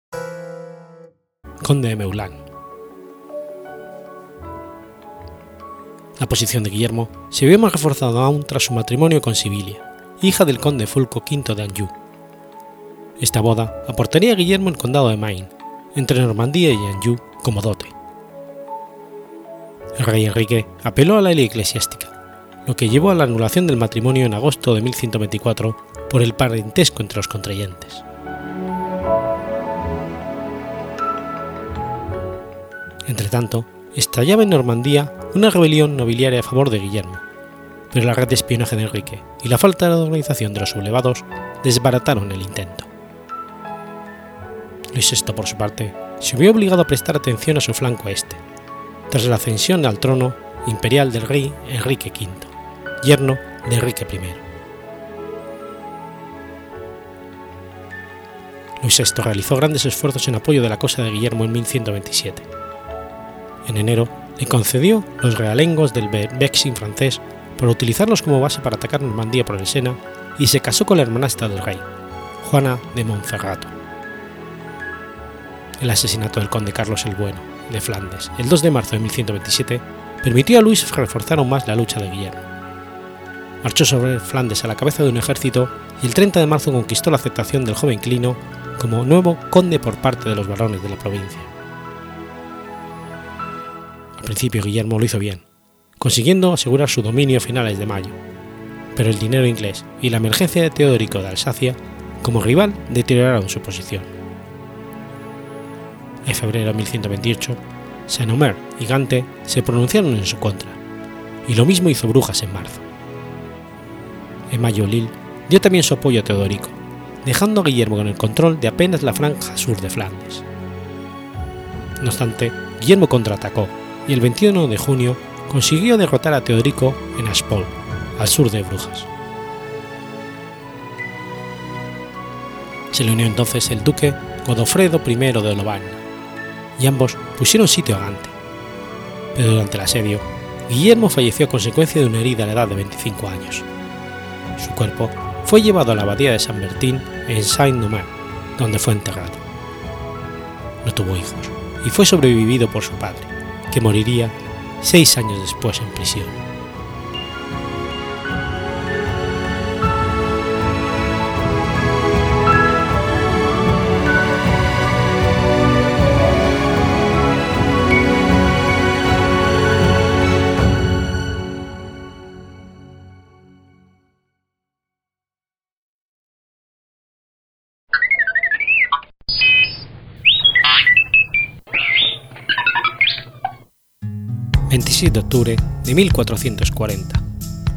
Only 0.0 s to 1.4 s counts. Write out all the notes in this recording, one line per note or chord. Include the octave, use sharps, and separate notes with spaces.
E3 F3 E4 A#4 B4